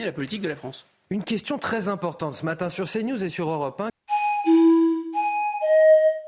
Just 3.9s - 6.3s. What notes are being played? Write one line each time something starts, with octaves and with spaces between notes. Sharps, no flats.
G#5
E4
G#5
D#5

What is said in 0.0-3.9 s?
la politique de la France. Une question très importante ce matin sur CNews et sur Europe 1.